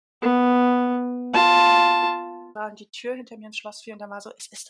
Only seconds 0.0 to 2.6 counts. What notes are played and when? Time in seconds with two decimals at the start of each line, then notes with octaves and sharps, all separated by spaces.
0.22 B3
1.34 F4 A5